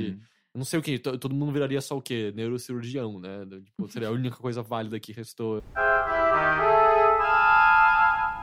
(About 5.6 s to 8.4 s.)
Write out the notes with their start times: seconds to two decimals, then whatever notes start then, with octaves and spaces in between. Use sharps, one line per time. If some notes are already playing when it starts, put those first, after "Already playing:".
5.77 G4 G#4 C5 E5 F5 G5
6.07 E4 G4 E5
6.32 D#3 G4
6.59 G#4 A4 E5
7.20 F5 G#5 A5 B5 D#6 E6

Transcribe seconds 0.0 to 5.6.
Hum. Eu não sei o que, todo mundo viraria só o quê? Neurocirurgião, né? Tipo, seria a única coisa válida que restou.